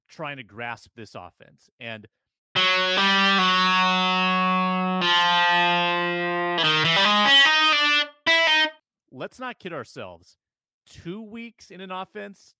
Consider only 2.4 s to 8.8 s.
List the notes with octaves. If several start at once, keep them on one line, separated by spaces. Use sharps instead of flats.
F#3
G3
F#3
F3
E3
D#3
E3
G3
G#3
C#4
D#4
D4
E4
D#4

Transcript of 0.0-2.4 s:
trying to grasp this offense, and